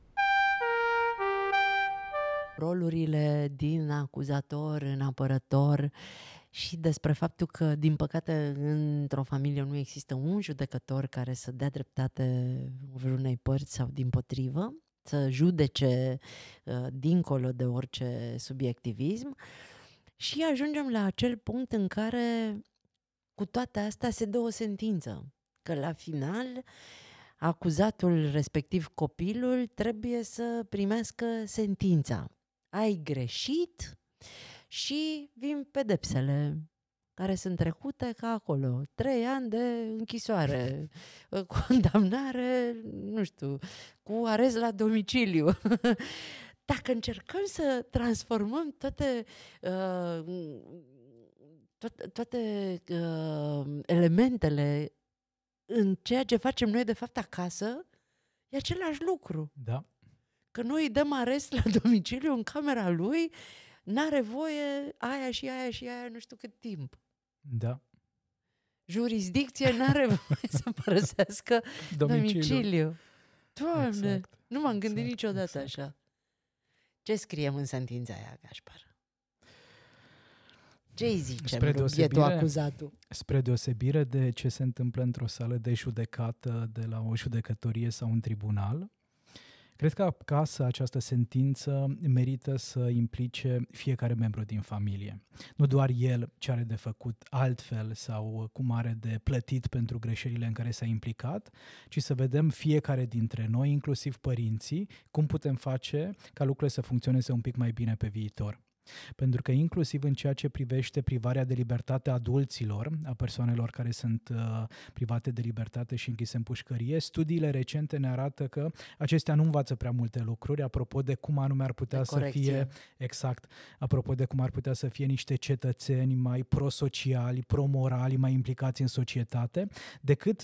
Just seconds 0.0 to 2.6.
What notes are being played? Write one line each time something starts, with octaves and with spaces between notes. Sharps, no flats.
G5
A#4
G4
G5
D5